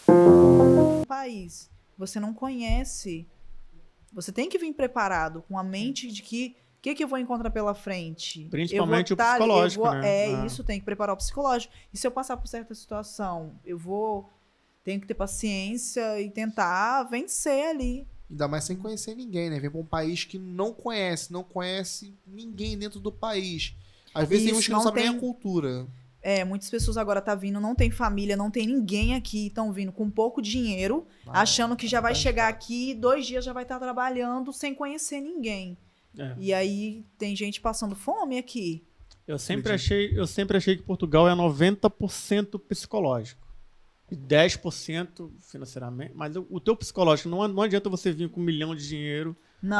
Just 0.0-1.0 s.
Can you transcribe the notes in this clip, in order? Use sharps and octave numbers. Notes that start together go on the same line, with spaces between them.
F3
F2
C3
C4
D#4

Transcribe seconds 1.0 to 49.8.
país, você não conhece, você tem que vir preparado com a mente de que o que, que eu vou encontrar pela frente? Principalmente Eu vou o tá psicológico, vou- né? É Ah. isso, tem que preparar o psicológico. E se eu passar por certa situação, eu vou tenho que ter paciência e tentar vencer ali. Ainda mais sem conhecer ninguém, né? Vem pra um país que não conhece, não conhece ninguém dentro do país. Às vezes tem Isso, uns que não, não sabem nem tem- a cultura. É, muitas pessoas agora tá vindo, não tem família, não tem ninguém aqui, estão vindo com pouco dinheiro, Ah, achando que já vai tá chegar aqui, dois dias já vai estar trabalhando sem conhecer ninguém. É. E aí tem gente passando fome aqui. Eu sempre Acredito. achei, eu sempre achei que Portugal é 90% psicológico. E 10% financeiramente. Mas o, teu psicológico, não, não adianta você vir com um milhão de dinheiro Não.